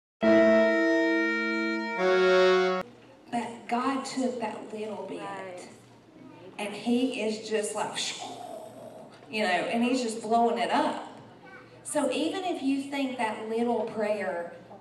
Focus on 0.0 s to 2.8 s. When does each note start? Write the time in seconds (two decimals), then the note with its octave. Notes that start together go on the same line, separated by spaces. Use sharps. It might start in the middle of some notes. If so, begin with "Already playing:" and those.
0.23 A3 E4 A#4 E5
1.98 F#3 C#5 F5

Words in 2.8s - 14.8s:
but God took that little bit, and He is just like, you know, and He's just blowing it up. So even if you think that little prayer